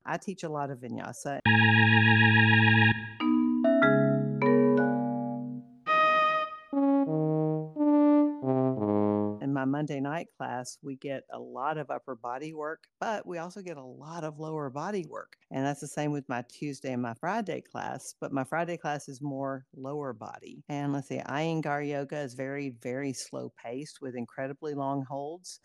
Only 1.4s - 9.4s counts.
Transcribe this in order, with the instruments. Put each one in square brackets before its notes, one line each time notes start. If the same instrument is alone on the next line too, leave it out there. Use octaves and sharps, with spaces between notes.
[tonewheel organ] A2 G#5 A#5
[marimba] B3 D#4
[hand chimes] C#4 E5
[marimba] C#3 G#3 G#4
[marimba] B3 A#4 [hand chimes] G#4 C#5 B5
[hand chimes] D5 F5 G#5 [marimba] F#6
[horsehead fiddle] D#5
[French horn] C#4
D#3
D4
C3
G#2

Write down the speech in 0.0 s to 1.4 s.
I teach a lot of vinyasa.